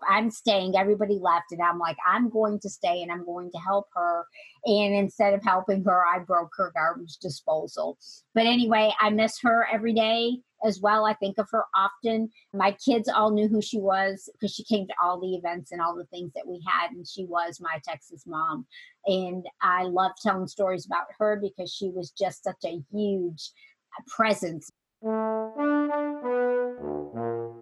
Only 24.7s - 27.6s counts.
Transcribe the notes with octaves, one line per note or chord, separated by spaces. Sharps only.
A3
D4
D4
B3
D2
A#2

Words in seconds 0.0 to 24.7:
I'm staying. Everybody left, and I'm like, I'm going to stay and I'm going to help her. And instead of helping her, I broke her garbage disposal. But anyway, I miss her every day as well. I think of her often. My kids all knew who she was because she came to all the events and all the things that we had, and she was my Texas mom. And I love telling stories about her because she was just such a huge uh, presence.